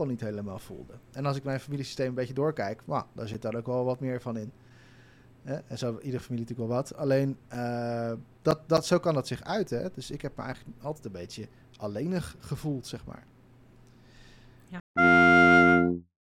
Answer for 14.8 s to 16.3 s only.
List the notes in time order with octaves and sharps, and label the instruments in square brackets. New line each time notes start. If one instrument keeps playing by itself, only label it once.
[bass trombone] F2 [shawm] F5